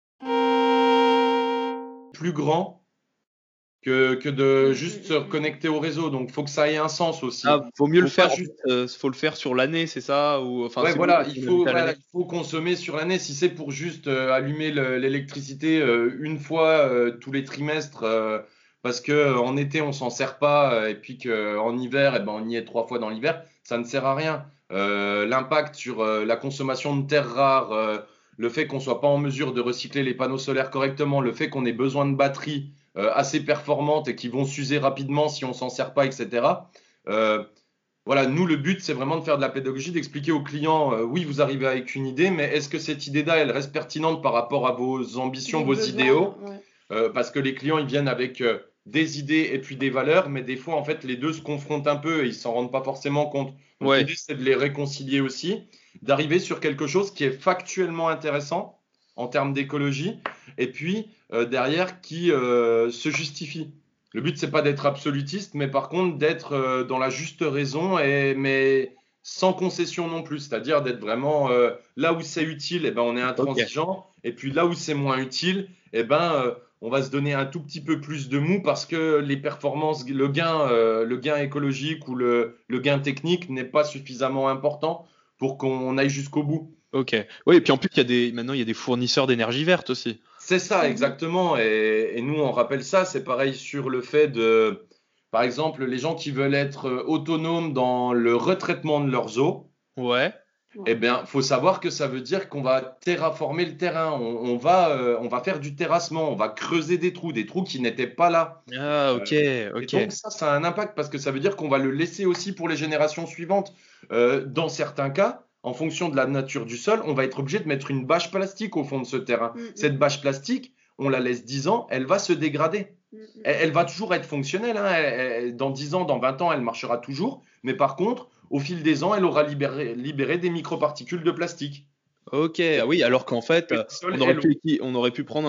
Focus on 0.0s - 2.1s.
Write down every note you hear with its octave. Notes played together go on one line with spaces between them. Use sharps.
C4 A#4